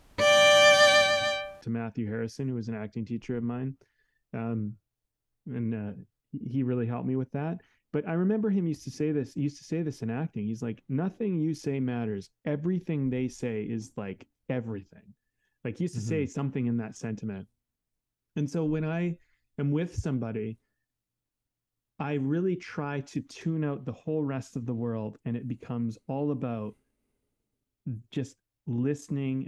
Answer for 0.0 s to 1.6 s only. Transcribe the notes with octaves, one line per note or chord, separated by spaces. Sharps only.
D5 G5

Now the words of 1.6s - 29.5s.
to Matthew Harrison, who was an acting teacher of mine. Um, and uh, he really helped me with that. But I remember him used to say this, he used to say this in acting. He's like, nothing you say matters. Everything they say is like everything. Like he used to mm-hmm. say something in that sentiment. And so when I am with somebody, I really try to tune out the whole rest of the world and it becomes all about just listening